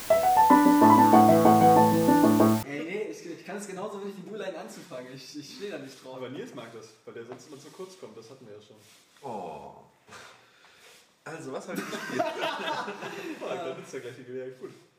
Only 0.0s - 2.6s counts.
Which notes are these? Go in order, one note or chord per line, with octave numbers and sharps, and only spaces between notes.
E5
F#5
A5
D4 B5
D4
A2 A5
B5
D4 A5
A2 F#5
E3 E5
A2 F#5
E3 F#5
A2 A5
E3
D4
A2
A2